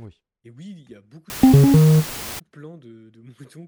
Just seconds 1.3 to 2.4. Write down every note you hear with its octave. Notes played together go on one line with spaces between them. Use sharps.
C4
C#3
C#4
D#3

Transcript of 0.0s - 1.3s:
Oui. Et oui, il y a beaucoup